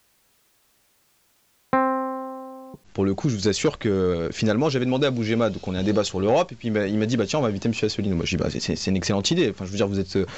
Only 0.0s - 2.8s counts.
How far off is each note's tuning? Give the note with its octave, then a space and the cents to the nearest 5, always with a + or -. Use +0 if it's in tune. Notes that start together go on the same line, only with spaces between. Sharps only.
C4 +5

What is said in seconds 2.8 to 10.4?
Pour le coup, je vous assure que finalement, j'avais demandé à Bougema, donc on a un débat sur l'Europe, et puis il m'a dit, bah tiens, on va inviter M. Asselineau. Moi, je dis, bah, c'est une excellente idée. Enfin, je veux dire, vous êtes,